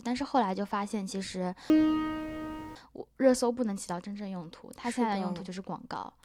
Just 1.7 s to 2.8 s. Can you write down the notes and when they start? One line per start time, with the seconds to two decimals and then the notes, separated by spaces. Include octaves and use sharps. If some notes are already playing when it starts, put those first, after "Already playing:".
Already playing: D#4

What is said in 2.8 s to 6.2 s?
我热搜不能起到真正用途，它现在的用途就是广告。